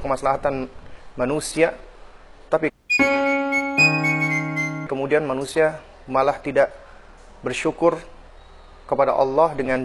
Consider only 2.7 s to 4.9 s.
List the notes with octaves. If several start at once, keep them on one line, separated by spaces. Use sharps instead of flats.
D#7
C#4 C#7
C#7
C#7
D#3 D#7
C#7
C#7
C7
C7